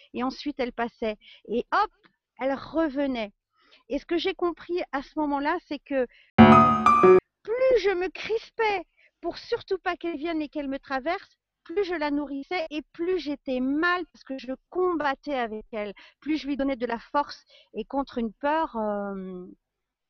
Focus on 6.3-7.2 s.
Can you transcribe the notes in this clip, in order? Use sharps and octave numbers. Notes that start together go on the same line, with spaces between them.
D2
D#6
D6
F#3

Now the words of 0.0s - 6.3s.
Et ensuite elle passait et hop, elle revenait. Et ce que j'ai compris à ce moment-là, c'est que